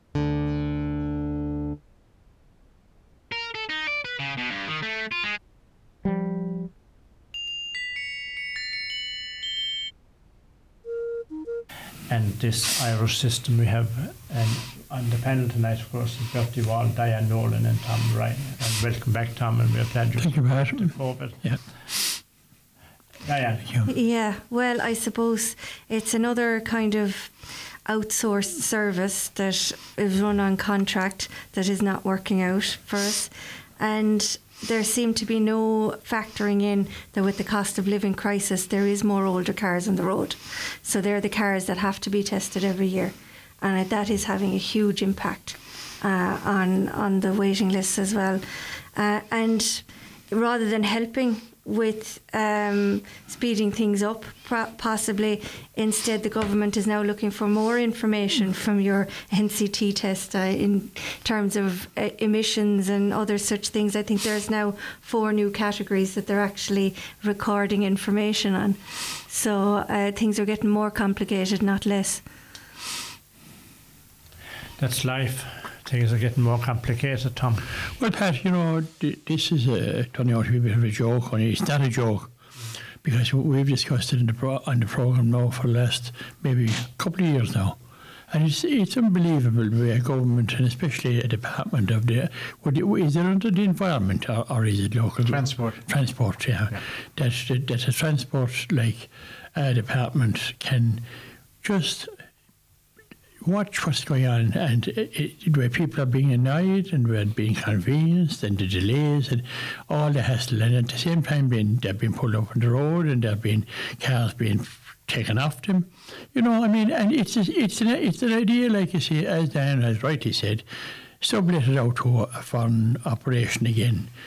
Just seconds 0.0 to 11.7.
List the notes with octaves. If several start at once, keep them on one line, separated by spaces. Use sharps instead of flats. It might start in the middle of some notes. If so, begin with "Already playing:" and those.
D2 D3
A#4
A4
D#4
D5
B4
C#3
B2
G2
D#3
A3
F4
G#3
F3 G3
F7
F7
B6
C#7
C#7
A6
C#7
F#7
G7
G7
A#4
D#4
A#4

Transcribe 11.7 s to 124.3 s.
and this Irish system we have. And on the panel tonight, of course, is Bertie Wall, Diane Nolan, and Tom Ryan. And welcome back, Tom, and we're glad you're Thank you, Pat. to COVID. Yeah. Diane. Yeah, well, I suppose it's another kind of outsourced service that is run on contract that is not working out for us. And there seemed to be no factoring in that with the cost of living crisis, there is more older cars on the road. So they're the cars that have to be tested every year, and that is having a huge impact uh, on on the waiting lists as well. Uh, and rather than helping with um, speeding things up, possibly instead the government is now looking for more information from your NCT test uh, in terms of uh, emissions and other such things. I think there's now four new categories that they're actually recording information on. So uh, things are getting more complicated, not less. That's life things are getting more complicated, Tom. Well, Pat, you know, this is a, turning out to be a bit of a joke, and it's not a joke because we've discussed it in the pro- on the program now for the last maybe a couple of years now. And it's it's unbelievable the way a government and especially a department of the is it under the environment or, or is it local transport transport yeah, yeah. That, that a transport like uh, department can just watch what's going on and it, where people are being annoyed and where being inconvenienced and the delays and all the hassle and at the same time being they're being pulled up on the road and there being cars being taken off them. You know, I mean, and it's it's an, it's an idea, like you say, as Diane has rightly said, sublet out to a foreign operation again,